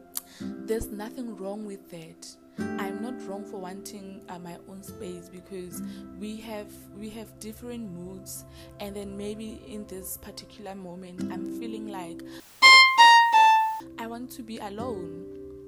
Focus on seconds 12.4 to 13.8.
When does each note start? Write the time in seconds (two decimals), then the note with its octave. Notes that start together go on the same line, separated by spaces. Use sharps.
12.63 C6
12.98 A#5
13.33 A5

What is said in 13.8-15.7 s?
i want to be alone.